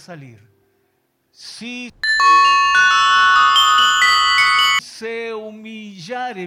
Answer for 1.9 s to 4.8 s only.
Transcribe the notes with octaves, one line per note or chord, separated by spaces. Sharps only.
A6
C#6
F7
F#6
E6
D#6
G7
F#7
B6
C#7
F#7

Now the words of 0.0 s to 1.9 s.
salir. Si